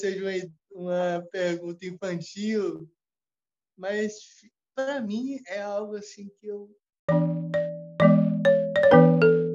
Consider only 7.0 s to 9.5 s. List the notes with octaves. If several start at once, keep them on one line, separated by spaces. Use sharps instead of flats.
E3 B3 D4 D5
D5
E3 G#3 B3 D5
C#5
D5
C#5
E3 B3 D4 B4
A4